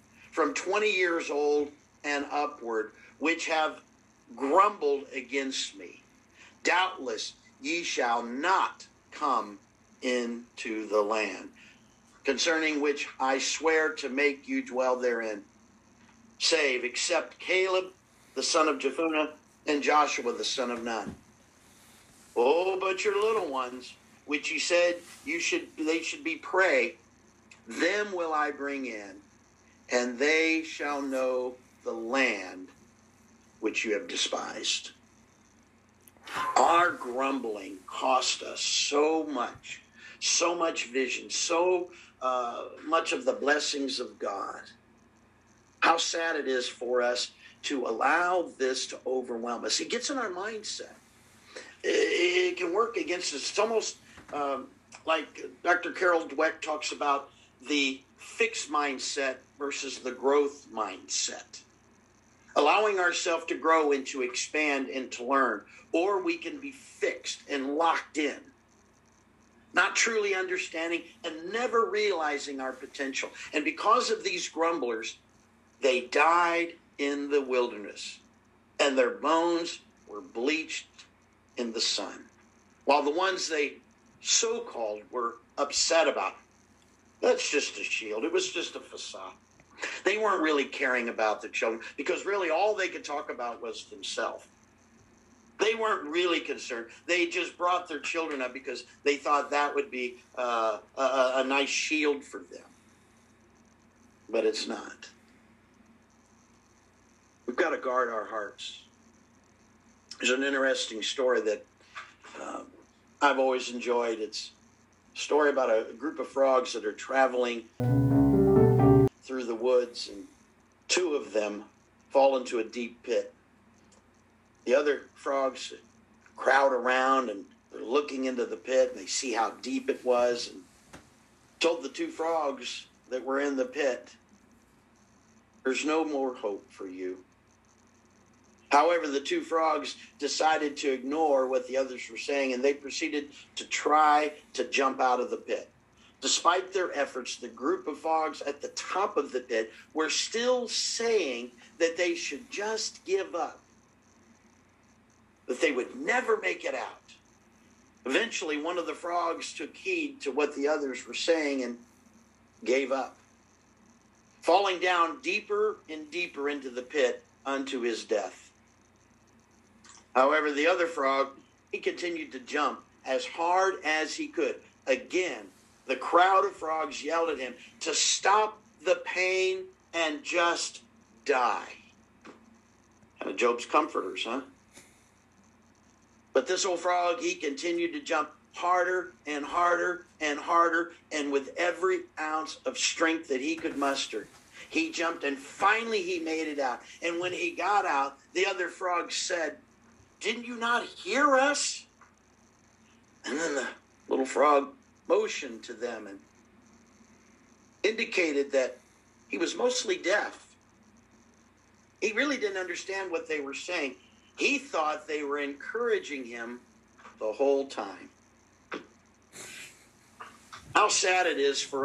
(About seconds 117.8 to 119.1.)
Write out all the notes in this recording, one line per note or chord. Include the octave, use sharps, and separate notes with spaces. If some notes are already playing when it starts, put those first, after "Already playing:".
Already playing: B2 B4
C#2
C#2
G3
G4
B2 A4
C#2 G4